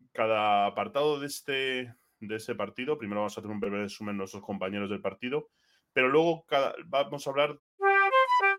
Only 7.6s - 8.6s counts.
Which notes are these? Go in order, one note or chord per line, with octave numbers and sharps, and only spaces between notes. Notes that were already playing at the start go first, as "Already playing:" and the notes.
G4
C5
B5
G4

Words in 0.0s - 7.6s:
cada apartado de este, de ese partido, primero vamos a hacer un breve resumen nuestros compañeros del partido, pero luego vamos a hablar